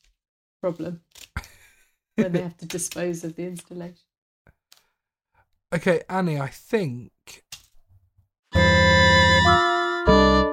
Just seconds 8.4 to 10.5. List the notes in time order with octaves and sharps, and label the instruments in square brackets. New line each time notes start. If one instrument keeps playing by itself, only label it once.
[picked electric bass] E2 G2 [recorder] C5 [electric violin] B5 A6
[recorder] F4 [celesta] F5 D6 E6
[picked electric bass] C2 F3 G3 [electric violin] D4 D5 [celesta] A4 D#5 B5